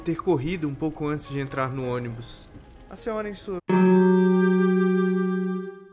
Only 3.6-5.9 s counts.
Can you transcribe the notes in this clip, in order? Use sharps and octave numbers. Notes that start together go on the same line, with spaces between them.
F#3 G4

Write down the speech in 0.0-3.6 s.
ter corrido um pouco antes de entrar no ônibus. A senhora em sua